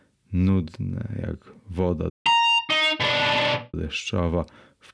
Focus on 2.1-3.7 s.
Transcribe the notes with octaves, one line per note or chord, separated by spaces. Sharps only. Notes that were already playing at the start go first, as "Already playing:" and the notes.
A#5
D#4
B2 D4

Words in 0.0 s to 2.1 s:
nudne jak woda